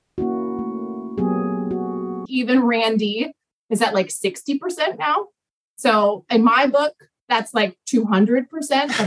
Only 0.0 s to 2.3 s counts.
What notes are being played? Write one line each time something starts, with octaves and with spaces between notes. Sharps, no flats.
A#3 C#4 E4 F#4
A3
F#3 A#3 B3 G4 G#4
F#4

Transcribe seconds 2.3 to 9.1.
even Randy is at like 60% now. So, in my book, that's like 200%, but